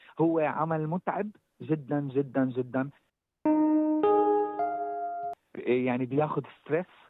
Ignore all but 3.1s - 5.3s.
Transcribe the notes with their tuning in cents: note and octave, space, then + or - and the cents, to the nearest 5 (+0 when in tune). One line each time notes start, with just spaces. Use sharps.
D#4 -20
G#4 -5
F5 -5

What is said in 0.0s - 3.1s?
هو عمل متعب جدا جدا جدا.